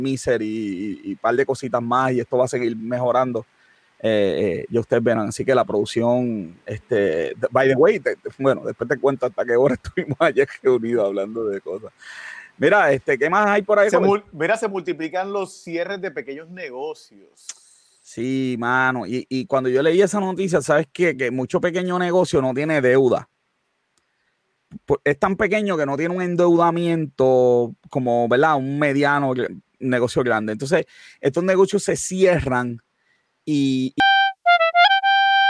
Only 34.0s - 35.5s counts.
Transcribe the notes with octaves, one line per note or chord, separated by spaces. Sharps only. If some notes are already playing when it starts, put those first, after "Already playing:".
Already playing: G5
F5
E5
F5
G#5
G5
G5